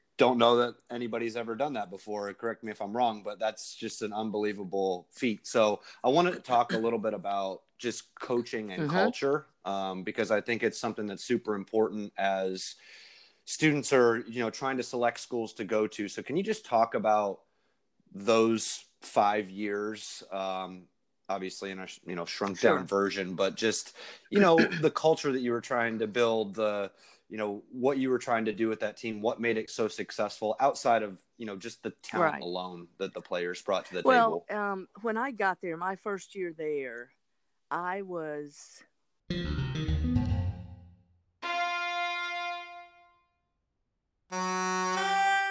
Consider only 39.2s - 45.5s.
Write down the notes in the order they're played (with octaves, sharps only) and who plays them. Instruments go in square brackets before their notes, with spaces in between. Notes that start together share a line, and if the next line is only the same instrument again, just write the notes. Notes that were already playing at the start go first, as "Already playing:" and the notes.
[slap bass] F3
D2
C3
D#3
D#2
B3
G#2
F2
[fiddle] F4 F5
[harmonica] F#3
G4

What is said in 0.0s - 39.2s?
don't know that anybody's ever done that before. Correct me if I'm wrong, but that's just an unbelievable feat. So I want to talk a little bit about just coaching and mm-hmm. culture um, because I think it's something that's super important as students are you know trying to select schools to go to. So can you just talk about those five years? Um, obviously in a you know shrunk sure. down version, but just you know the culture that you were trying to build the you know what you were trying to do with that team what made it so successful outside of you know just the talent right. alone that the players brought to the well, table um, when i got there my first year there i was